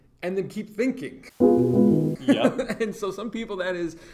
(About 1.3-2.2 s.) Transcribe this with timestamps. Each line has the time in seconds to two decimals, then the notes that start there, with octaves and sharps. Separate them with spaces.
1.40 B3 F4 G#4
1.57 B2
1.73 G#3 B3 F4
1.91 D#3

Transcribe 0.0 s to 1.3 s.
and then keep thinking.